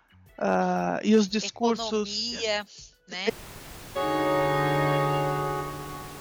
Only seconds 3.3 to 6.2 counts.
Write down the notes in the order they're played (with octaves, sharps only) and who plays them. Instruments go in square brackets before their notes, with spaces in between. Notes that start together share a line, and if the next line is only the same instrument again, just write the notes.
[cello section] D3 D#4 [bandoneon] F#4 G#4 [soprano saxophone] C#5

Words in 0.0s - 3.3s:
uh, e os discursos. Economia, né?